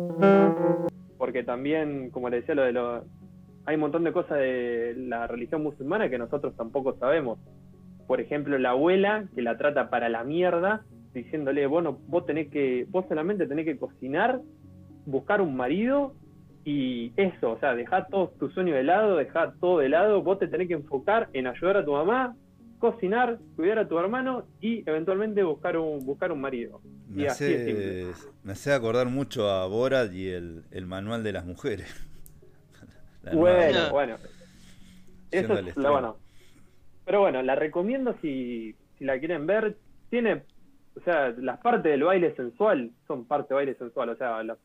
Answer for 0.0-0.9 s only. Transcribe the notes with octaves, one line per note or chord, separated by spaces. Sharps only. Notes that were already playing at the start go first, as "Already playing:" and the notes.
Already playing: F3
E3
G3
E3
F3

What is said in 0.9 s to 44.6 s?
porque también, como le decía, lo de lo, hay un montón de cosas de la religión musulmana que nosotros tampoco sabemos. Por ejemplo, la abuela que la trata para la mierda, diciéndole, bueno, vos tenés que, vos solamente tenés que cocinar, buscar un marido y eso, o sea, dejá todos tus sueños de lado, dejá todo de lado, vos te tenés que enfocar en ayudar a tu mamá, cocinar, cuidar a tu hermano y eventualmente buscar un, buscar un marido. Me Y así hace, me hace acordar mucho a Borat y el, el manual de las mujeres. La Bueno, nueva. bueno. Eso es lo bueno. Pero bueno, la recomiendo si, si la quieren ver. Tiene, o sea, las partes del baile sensual son parte de baile sensual, o sea, las